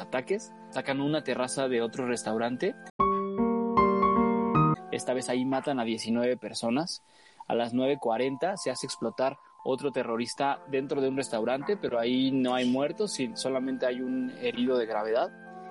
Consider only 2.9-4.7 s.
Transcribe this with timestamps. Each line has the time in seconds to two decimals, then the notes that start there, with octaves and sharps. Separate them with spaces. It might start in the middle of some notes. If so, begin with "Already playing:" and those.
2.99 G3 C#6
3.38 A#3
3.77 G3 C6
4.02 C#6
4.16 A#3
4.54 D#3 D#6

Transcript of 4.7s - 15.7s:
Esta vez ahí matan a 19 personas. A las 9.40 se hace explotar otro terrorista dentro de un restaurante, pero ahí no hay muertos, solamente hay un herido de gravedad.